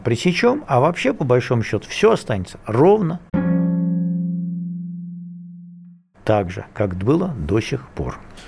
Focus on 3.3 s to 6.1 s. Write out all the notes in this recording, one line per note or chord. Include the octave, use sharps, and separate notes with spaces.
F3 G3 C4 C#4